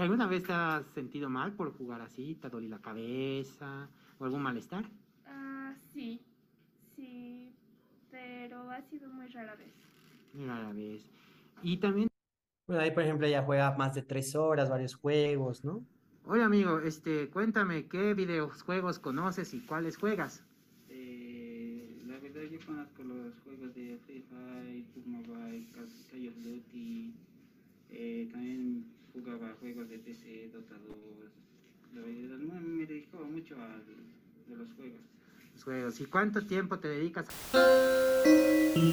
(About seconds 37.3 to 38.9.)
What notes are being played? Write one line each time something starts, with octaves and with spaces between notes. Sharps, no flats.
C4 F4
D#4 C#5 B6
E3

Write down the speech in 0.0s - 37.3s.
alguna vez te has sentido mal por jugar así? ¿Te ha dolido la cabeza? ¿O algún malestar? Ah, sí, sí, pero ha sido muy rara vez. Rara vez. Y también, Bueno, ahí por ejemplo ella juega más de tres horas, varios juegos, ¿no? oye amigo, este, cuéntame qué videojuegos conoces y cuáles juegas. Eh, la verdad yo conozco los juegos de Free Fire, PUBG Mobile, Call of Duty, eh, también jugaba juegos de PC, Dota 2. La verdad me, me dedicaba mucho a, de los juegos. Los juegos. ¿Y cuánto tiempo te dedicas